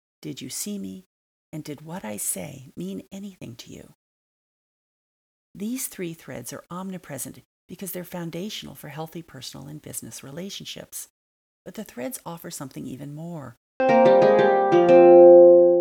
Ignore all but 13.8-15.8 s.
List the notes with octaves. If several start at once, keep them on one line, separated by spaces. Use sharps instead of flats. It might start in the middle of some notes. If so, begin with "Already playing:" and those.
Already playing: C4 C5
A#3 A#4
G3 G4
G#3 G#4
G3 G4
F3 F4
C4